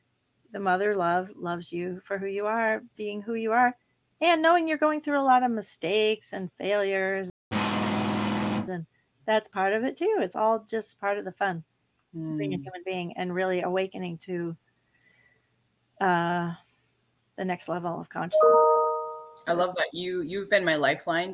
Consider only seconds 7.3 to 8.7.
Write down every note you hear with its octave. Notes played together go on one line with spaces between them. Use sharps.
G#2 B2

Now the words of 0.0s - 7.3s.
the mother love loves you for who you are, being who you are, and knowing you're going through a lot of mistakes and failures.